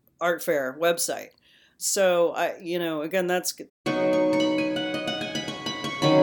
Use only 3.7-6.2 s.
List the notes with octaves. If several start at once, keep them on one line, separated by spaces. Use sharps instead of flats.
F#3 B3 D#4 C#6
C#6
C#6
B5
G#5
F#5
D#5
F#5
G#5
B5
C#6
B5
C#6
D#3 F#3 C#4 B5